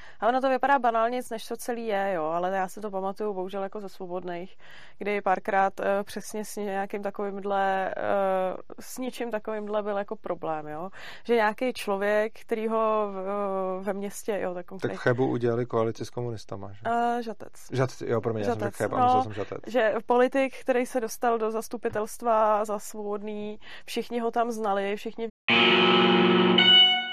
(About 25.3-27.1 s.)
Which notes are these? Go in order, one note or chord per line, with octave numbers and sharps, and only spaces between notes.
A#2 F#3
F#5